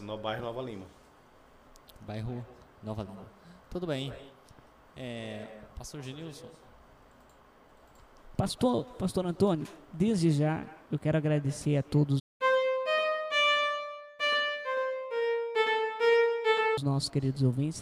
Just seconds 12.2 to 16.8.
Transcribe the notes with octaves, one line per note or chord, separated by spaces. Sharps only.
C5
D#5
D5
D5
C5
A#4
A4
A#4
A4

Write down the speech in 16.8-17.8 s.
os nossos queridos ouvintes.